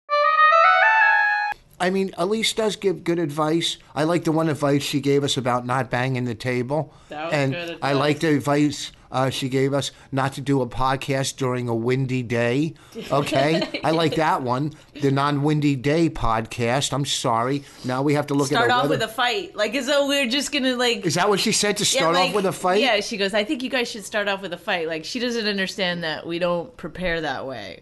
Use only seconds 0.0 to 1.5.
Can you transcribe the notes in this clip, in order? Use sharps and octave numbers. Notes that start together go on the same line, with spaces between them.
D5
D#5
D#5
E5
F#5
A5
G#5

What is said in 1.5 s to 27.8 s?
I mean, Elise does give good advice. I like the one advice she gave us about not banging the table. That was and good I like the advice uh, she gave us not to do a podcast during a windy day. Okay, I like that one. The non-windy day podcast. I'm sorry. Now we have to look Start at a off weather- with a fight, like as though we're just gonna like. Is that what she said to yeah, start like- off with a fight? Yeah, she goes. I think you guys should start off with a fight. Like she doesn't understand that we don't prepare that way.